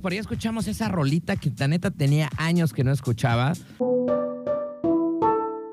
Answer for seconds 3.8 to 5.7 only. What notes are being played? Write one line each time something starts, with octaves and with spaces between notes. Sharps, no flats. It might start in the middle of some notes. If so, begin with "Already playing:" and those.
Already playing: B3
D5
D5
E4
A4